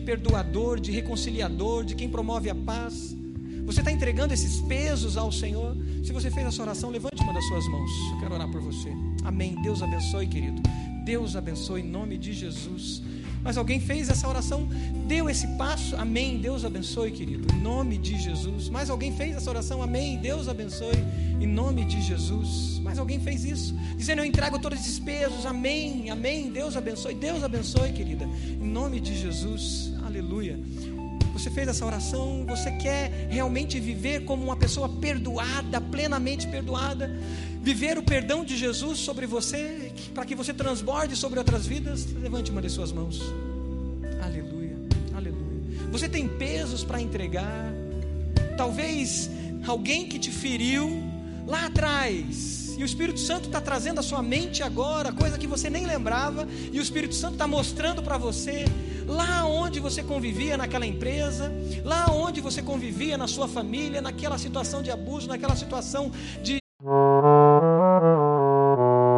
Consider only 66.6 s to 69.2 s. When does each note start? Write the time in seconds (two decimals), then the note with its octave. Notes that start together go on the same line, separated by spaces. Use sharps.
66.83 C#3
67.22 D3
67.60 E3
67.80 F#3
67.99 E3
68.18 D3
68.38 C#3
68.76 B2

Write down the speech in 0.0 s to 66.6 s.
perdoador, de reconciliador, de quem promove a paz? Você está entregando esses pesos ao Senhor? Se você fez essa oração, levante uma das suas mãos. Eu quero orar por você. Amém. Deus abençoe, querido. Deus abençoe em nome de Jesus. Mas alguém fez essa oração, deu esse passo, amém. Deus abençoe, querido, em nome de Jesus. Mais alguém fez essa oração, amém. Deus abençoe, em nome de Jesus. Mais alguém fez isso, dizendo: Eu entrego todos esses pesos, amém, amém. Deus abençoe, Deus abençoe, querida, em nome de Jesus, aleluia. Você fez essa oração, você quer realmente viver como uma pessoa perdoada, plenamente perdoada, viver o perdão de Jesus sobre você, para que você transborde sobre outras vidas, levante uma de suas mãos. Aleluia, aleluia. Você tem pesos para entregar, talvez alguém que te feriu lá atrás, e o Espírito Santo está trazendo à sua mente agora, coisa que você nem lembrava, e o Espírito Santo está mostrando para você lá onde você convivia naquela empresa, lá onde você convivia na sua família, naquela situação de abuso, naquela situação de,